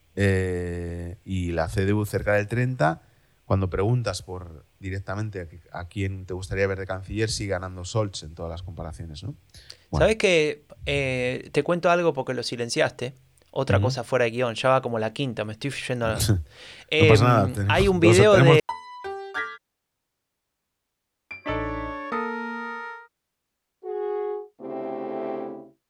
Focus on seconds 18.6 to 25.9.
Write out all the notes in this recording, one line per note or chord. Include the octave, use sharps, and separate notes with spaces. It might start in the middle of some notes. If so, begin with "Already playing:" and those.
B5
G4
D6 F6 G6 G#6 A#6 B6
D7
A1 D4 D#4 A4 C#5 B6
A#3 A4 A#4 D#6
F#4 G#4
D2 C#3 A3 C4 E4 G4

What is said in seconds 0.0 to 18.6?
eh, y la CDU cerca del 30%, cuando preguntas por directamente a, qui- a quién te gustaría ver de canciller, sigue ganando Scholz en todas las comparaciones, ¿no? Bueno, ¿Sabes que Te cuento algo porque lo silenciaste. Otra cosa fuera de guion, ya va como la quinta, me estoy yendo a... no Em, pasa nada. tenemos hay un dos- video tenemos de...